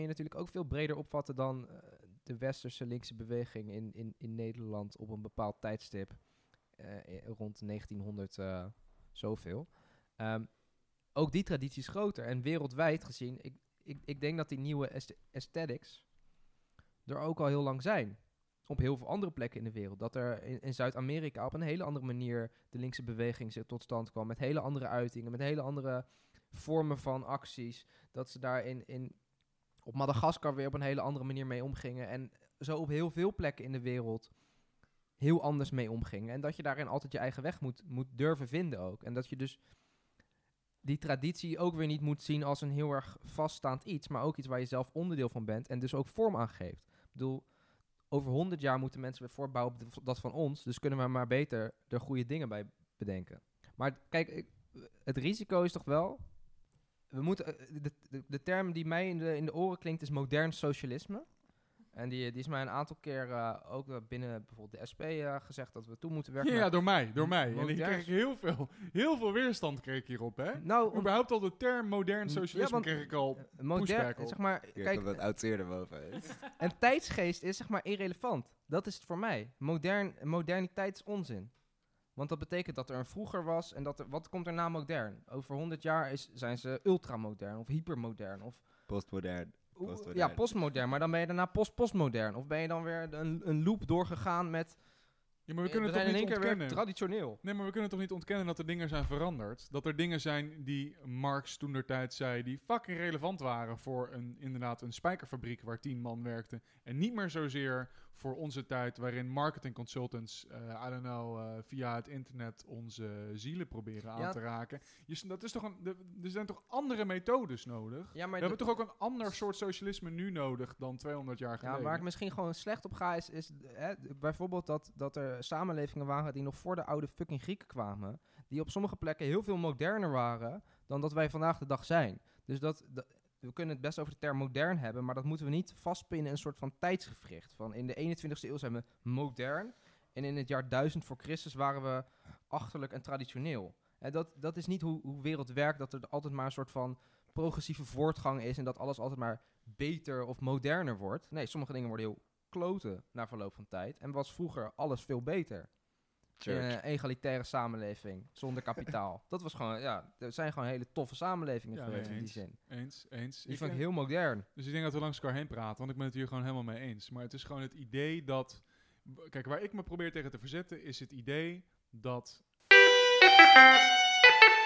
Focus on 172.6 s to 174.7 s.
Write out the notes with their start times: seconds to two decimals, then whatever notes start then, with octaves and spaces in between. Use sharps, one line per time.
172.71 G4 B4
173.22 F#4 G5
173.39 E4
173.56 C4
173.73 F#5
174.24 B4 A5
174.42 A4